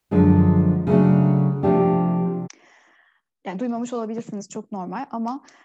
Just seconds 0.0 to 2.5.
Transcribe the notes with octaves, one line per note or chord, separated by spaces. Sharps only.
F#2 D3 F3 G#3
C#3 F#3 A3 D4
C3 F3 A3 D4 G4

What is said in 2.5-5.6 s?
Yani duymamış olabilirsiniz çok normal ama